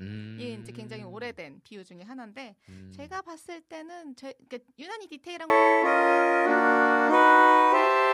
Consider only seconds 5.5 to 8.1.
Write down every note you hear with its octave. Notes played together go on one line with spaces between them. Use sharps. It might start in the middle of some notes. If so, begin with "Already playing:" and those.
Already playing: E4 A4 C#5
C#4 F4 A#4 D#5
A#3 D4 F#4
D#4 F#4 B4
G4 C5 E5 A5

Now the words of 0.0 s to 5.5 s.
음. 이게 이제 굉장히 오래된 비유 중에 하나인데 음. 제가 봤을 때는 제, 그러니까 유난히 디테일한